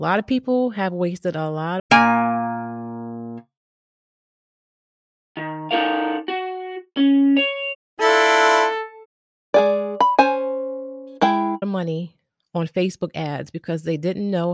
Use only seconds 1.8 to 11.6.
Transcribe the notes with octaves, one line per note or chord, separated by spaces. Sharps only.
A#2 A#3 G#5
D#3
D#4 E4 A4 A#4 F5
F#4
C#4
C#5
D4 E4 F4 A4
G#3 G#4 D5
B5
C#4 C5 G#5
G#3 E4 G5